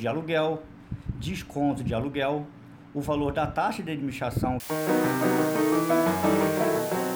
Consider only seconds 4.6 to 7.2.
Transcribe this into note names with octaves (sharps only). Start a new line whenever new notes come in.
D#3
F#3 B3 D#4
C3
F#3 B3 D#4
D#3
A3 D#4
E3
B3 E4
F#2
E3 G3 D#4 A4
D#3
F#3 A3 E4
B2
F#3 C4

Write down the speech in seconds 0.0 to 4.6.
de aluguel, desconto de aluguel, o valor da taxa de administração